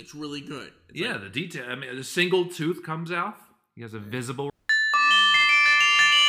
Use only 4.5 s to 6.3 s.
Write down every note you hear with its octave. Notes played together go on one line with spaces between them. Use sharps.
A6
D6
G7
C7
D7
A6
F7
A6
F#7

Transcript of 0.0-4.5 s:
It's really good. It's yeah, like- the detail. I mean, the single tooth comes out. He has a visible